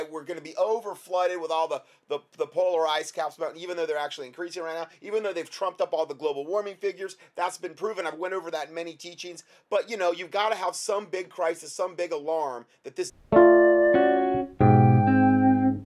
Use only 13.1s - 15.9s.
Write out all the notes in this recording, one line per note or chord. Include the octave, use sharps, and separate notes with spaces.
A3 F4 D5
C#4 F#4
G#2 B2 G4 G5
C4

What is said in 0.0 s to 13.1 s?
We're gonna be over flooded with all the, the the polar ice caps melting. Even though they're actually increasing right now, even though they've trumped up all the global warming figures, that's been proven. I've went over that in many teachings. But you know, you've got to have some big crisis, some big alarm that this